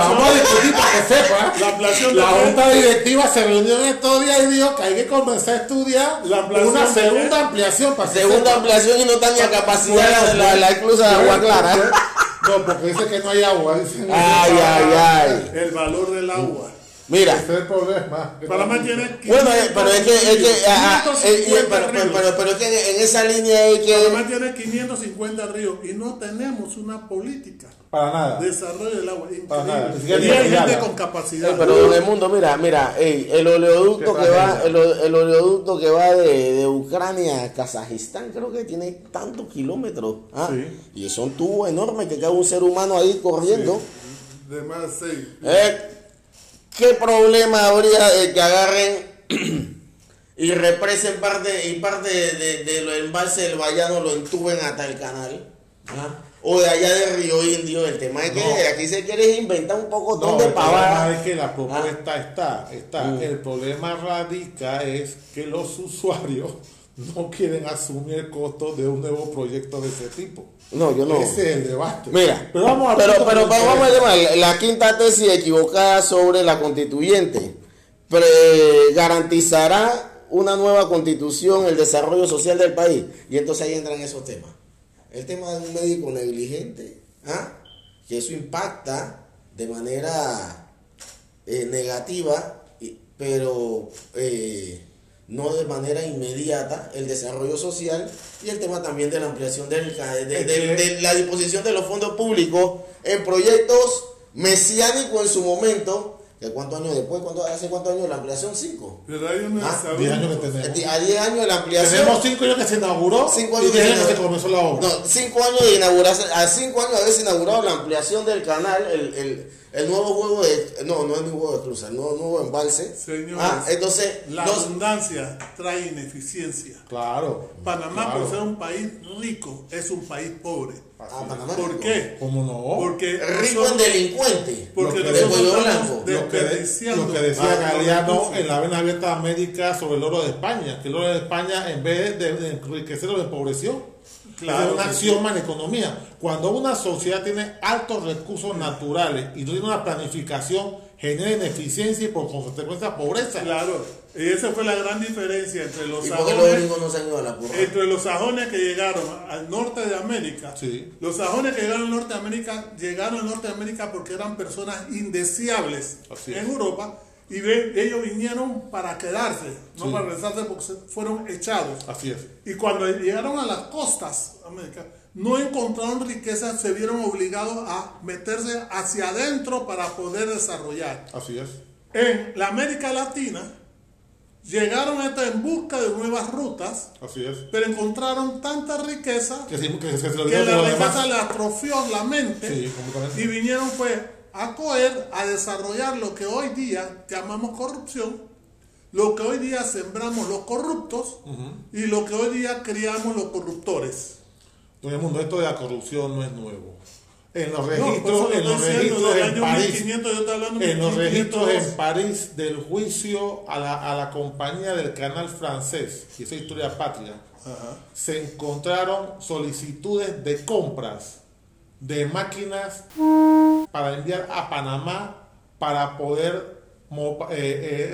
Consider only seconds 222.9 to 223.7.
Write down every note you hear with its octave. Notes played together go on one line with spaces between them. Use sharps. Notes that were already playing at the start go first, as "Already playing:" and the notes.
D#4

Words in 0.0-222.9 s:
vamos a discutir para que sepa. La ampliación La junta directiva se reunió en estos días y dijo que hay que comenzar a estudiar La ampliación una segunda ampliación para Segunda sepa. ampliación y no está ni a capacidad la, la, la inclusa de agua clara. No, porque dice que no hay agua. Ay, ay, ay. El valor del agua. Mira, Ese es el problema. Panamá tiene bueno, eh, pero es que, es que, ah, ah, eh, eh, 550 pero, pero, ríos. pero, pero es que en esa línea hay que. Panamá tiene 550 ríos y no tenemos una política Para nada. de desarrollo del agua. Para nada, Y hay gente con capacidad. Pero don el mundo, mira, mira, ey, el oleoducto que va, el, oleoducto que va de, de Ucrania a Kazajistán, creo que tiene tantos kilómetros. ¿ah? Sí. Y son tubos enormes que cabe un ser humano ahí corriendo. De más seis. Eh, ¿Qué problema habría de que agarren y represen parte y parte de, de, de los embalses del Bayano lo entuben hasta el canal? ¿ah? O de allá de Río Indio, el tema es que No. aquí se quiere inventar un poco No, de el problema pavada. es que la propuesta está, está. Mm. El problema radica es que los usuarios no quieren asumir el costo de un nuevo proyecto de ese tipo. No, yo no. Ese es el debate. Mira, pero vamos a pero, pero, pero vamos al tema. La, quinta tesis equivocada sobre la constituyente pre- garantizará una nueva constitución el desarrollo social del país. Y entonces ahí entran esos temas. El tema de un médico negligente, ¿ah? que eso impacta de manera eh, negativa, pero eh, no de manera inmediata el desarrollo social y el tema también de la ampliación del, de, de- de- de la disposición de los fondos públicos en proyectos mesiánicos en su momento. que ¿Cuántos años después? ¿Cuánto, ¿Hace cuántos años la ampliación? Cinco. Pero hay una Ah. 10 años que tenemos. A 10 años de la ampliación. Tenemos 5 años que se inauguró Cinco y años 10 de- años que se comenzó la obra. No, cinco años de inauguración, a cinco años de haberse inaugurado la ampliación del canal, el, el, el nuevo juego de, no, no es el juego de cruz, el nuevo, nuevo embalse. Señores, Ah, entonces, La abundancia trae ineficiencia. Claro. Panamá, Claro. por ser un país rico, es un país pobre. Ah, Panamá ¿Por rico. qué? ¿Cómo no? Porque rico en delincuente. porque Lo que- de cuello blanco. lo que, de- lo que decía Galeano en la vena abierta de América sobre el oro de España, que el oro de España en vez de, de enriquecer lo empobreció. Claro es una que axioma en economía. Cuando una sociedad tiene altos recursos naturales y no tiene una planificación, genera ineficiencia y por consecuencia pobreza. Claro, y esa fue la gran diferencia entre los ¿Y por qué los sajones, no entre los sajones que llegaron al norte de América. Sí. Los sajones que llegaron al norte de América llegaron al norte de América porque eran personas indeseables Así es. en Europa Y ve, ellos vinieron para quedarse, no Sí. para regresarse porque fueron echados. Así es. Y cuando llegaron a las costas americanas, no encontraron riqueza, se vieron obligados a meterse hacia adentro para poder desarrollar. Así es. En la América Latina, llegaron hasta en busca de nuevas rutas, Así es. pero encontraron tanta riqueza Que, sí, que se, que la riqueza le atrofió la mente Sí, y vinieron pues a a desarrollar lo que hoy día llamamos corrupción, lo que hoy día sembramos los corruptos y lo que hoy día criamos los corruptores. Todo el mundo, esto de la corrupción no es nuevo. En los registros, en los registros en París, 1500, yo estoy hablando de en los registros en 1502. París del juicio a la, a la compañía del canal francés, y esa historia patria, se encontraron solicitudes de compras de máquinas